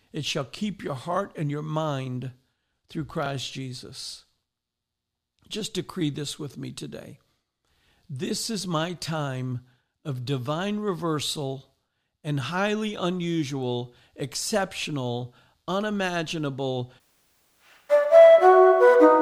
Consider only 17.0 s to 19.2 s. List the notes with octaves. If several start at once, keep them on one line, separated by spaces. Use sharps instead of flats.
D5
E5
F#4
B4
D#4